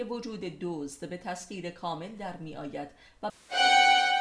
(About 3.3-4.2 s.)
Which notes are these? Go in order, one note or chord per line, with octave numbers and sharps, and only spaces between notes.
F#5 G5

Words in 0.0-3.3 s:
وجود دزد به تسخیر کامل در می آید و